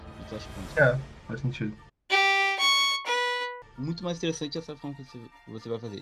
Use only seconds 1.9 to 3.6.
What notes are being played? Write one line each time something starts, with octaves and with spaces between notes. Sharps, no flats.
G4
C#6
B4